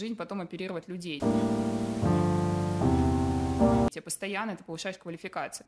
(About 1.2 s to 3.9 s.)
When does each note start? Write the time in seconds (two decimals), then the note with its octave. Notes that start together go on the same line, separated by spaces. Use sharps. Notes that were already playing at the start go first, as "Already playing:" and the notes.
1.22 A2 G3 A#3 D4
2.02 G2 D3 F3
2.81 E2 C3 E3
3.60 C2 A#2 G3 A#3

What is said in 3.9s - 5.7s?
Тебе постоянно ты повышаешь квалификацию.